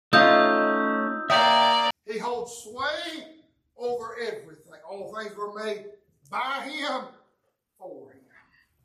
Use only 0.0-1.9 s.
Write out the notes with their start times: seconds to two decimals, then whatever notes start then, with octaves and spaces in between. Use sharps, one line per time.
0.13 A3 C#4 D#4 F4 D#6 E6 G6
1.30 A#3 D5 E5 G5 D#6 G6